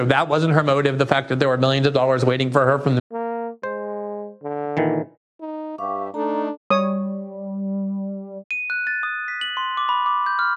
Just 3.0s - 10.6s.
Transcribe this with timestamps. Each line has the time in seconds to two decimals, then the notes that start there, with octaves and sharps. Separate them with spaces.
3.13 A#3
3.63 G#3 C5
4.43 D3
4.77 A#2 D#3 E3
5.41 D#4
5.78 G2 G4 E5 F5 C#6 D6
6.14 A3 D4 D#4 A4 A#5
6.70 G3 C#5 D#6
8.51 D#7
8.70 F#6
8.87 A6
9.03 D#6
9.28 B6
9.41 F#7
9.57 C6
9.77 D6
9.89 B5
10.06 D6
10.26 G6
10.39 F6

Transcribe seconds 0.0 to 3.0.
that wasn't her motive, the fact that there were millions of dollars waiting for her from the